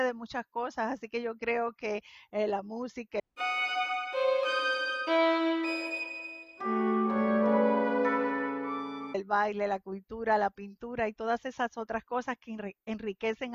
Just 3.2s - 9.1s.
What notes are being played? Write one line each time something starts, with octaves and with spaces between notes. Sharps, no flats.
F#5 D#6
C5 C#5
D#6 G6
E4
D#7
A3 F#4 G4
G2 A3 C#5
C#3 B4
A4
D6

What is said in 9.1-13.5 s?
el baile, la cultura, la pintura y todas esas otras cosas que enriquecen